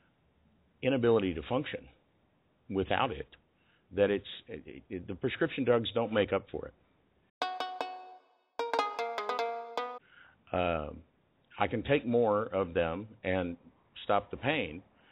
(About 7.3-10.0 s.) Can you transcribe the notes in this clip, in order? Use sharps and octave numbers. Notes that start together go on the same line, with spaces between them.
F#4
F#4
F#4
A#4
A#4
G#4
A#3
G#3
B3
A#3
B3